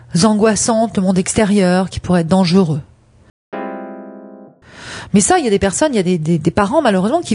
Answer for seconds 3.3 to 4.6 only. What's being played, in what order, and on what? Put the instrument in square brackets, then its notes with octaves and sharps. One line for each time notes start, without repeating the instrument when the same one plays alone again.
[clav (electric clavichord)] G3 G#3 C4 E4 F4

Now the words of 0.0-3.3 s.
angoissante, le monde extérieur, qui pourrait être dangereux.